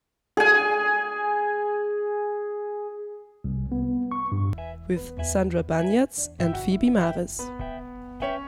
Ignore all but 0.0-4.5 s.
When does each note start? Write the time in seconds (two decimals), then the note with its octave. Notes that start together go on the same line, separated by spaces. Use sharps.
0.37 G#4 G#5
3.44 C2
3.72 B3
4.12 C#6
4.32 G2